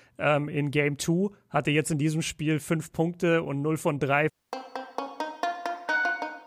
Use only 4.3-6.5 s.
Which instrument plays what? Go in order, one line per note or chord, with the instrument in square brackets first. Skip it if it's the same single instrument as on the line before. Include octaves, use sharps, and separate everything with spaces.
[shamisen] C4
C4
C#4
D#4
F4
F4
[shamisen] D#4 [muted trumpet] F#5
[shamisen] F4
D#4